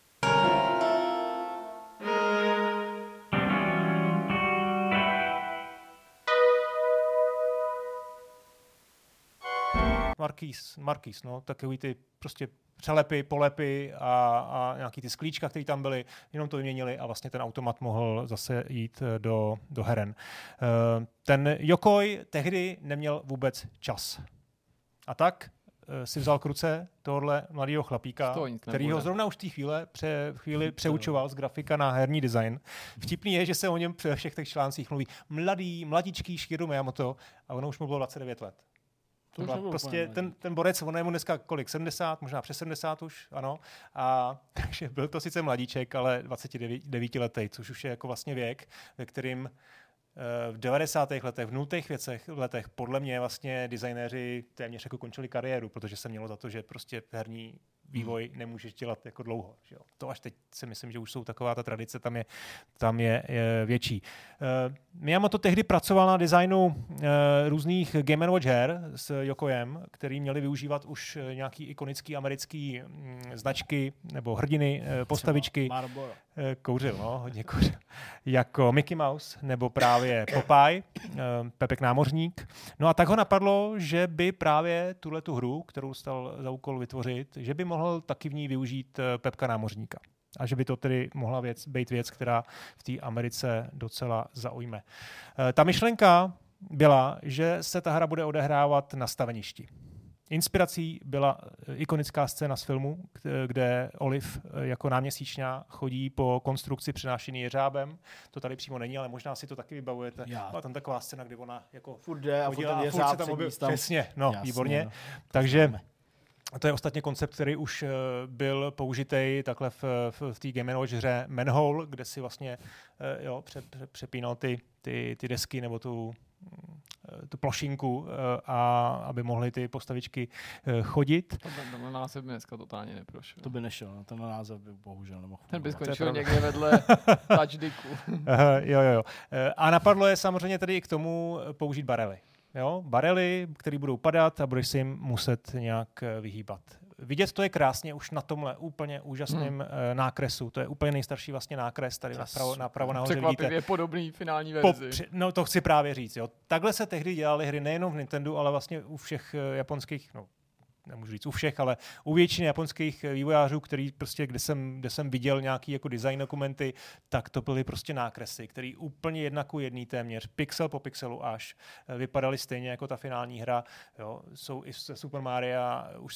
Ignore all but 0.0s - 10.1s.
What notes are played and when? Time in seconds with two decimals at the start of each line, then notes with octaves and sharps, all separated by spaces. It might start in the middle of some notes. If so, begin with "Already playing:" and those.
0.23 D3 G3 C#4 A#4
0.43 C4 E4 F4
0.81 A3
2.01 G#3 A#4
3.33 G3 B3 C4 D4
3.49 E3 F#3 G3 C#4 F4
4.30 G3 F#4
4.91 E4 B4 E5 F#5 G5
6.27 B4 D#5
9.44 B4 D5 F#5 C6 C#6
9.74 B3 C#4 G4 A#4 C5 E5 A5